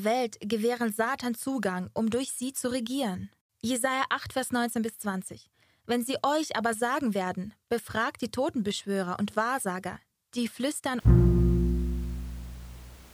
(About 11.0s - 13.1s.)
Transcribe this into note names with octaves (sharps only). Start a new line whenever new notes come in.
B1 B2 F3